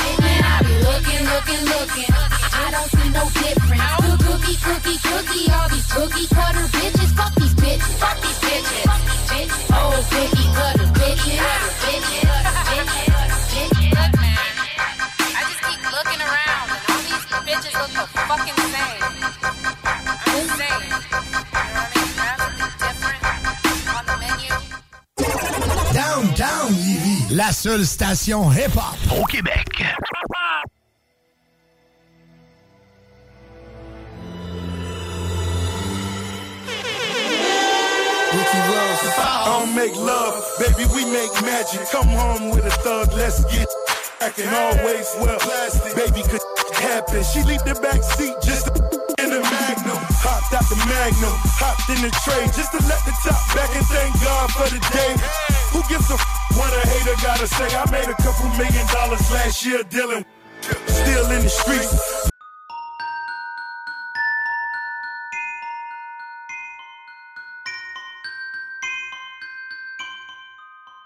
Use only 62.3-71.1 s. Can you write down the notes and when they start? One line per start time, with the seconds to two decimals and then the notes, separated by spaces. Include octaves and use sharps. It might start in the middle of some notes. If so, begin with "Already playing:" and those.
Already playing: F#6
62.41 D#6
62.70 A#5
63.00 A#5 G6
63.28 F#6
63.58 F#6
63.87 F#6
64.15 A#5 A6
64.46 A#5
64.74 F#6
65.03 F#6
65.32 A#5 C7 D#7
65.62 A#5
65.91 F#6
66.20 F#6
66.49 C6 C7 D#7
66.79 C6
67.08 F#6
67.36 F#6
67.66 C6 A#6 D7
67.96 C6
68.24 G6
68.54 G6
68.82 C6 C7 D#7
69.12 C6
69.42 G6
69.71 G6
69.99 C6 D7 F#7
70.29 C6
70.58 D#6
70.87 C6